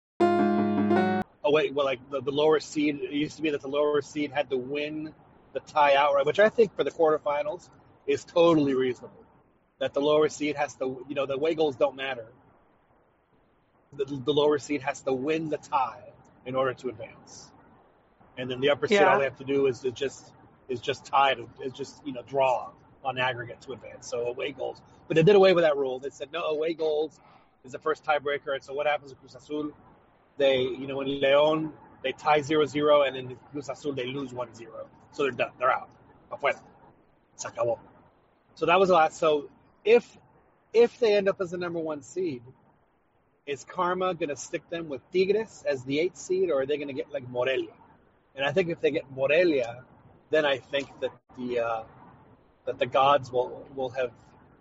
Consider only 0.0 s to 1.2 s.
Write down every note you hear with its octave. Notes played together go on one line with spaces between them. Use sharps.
G#2 F4
G#2
G#2
G#2
F4
F#3 F#4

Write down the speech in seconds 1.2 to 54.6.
oh wait, well, like the, the lower seed, it used to be that the lower seed had to win the tie outright, which I think for the quarterfinals is totally reasonable. That the lower seed has to, you know, the way goals don't matter. The, the lower seed has to win the tie in order to advance, and then the upper seed, all they have to do is, is just is just tie to is just you know draw on aggregate to advance. So away goals, but they did away with that rule. They said no away goals is the first tiebreaker, and so what happens with Cruz Azul? They, you know, in León, they tie 0-0, and in Cruz Azul, they lose 1-0. So they're done. They're out. Afuera. Se acabó. So that was the last. So if if they end up as the number one seed, is Karma going to stick them with Tigres as the eighth seed, or are they going to get like Morelia? And I think if they get Morelia, then I think that the uh, that the gods will will have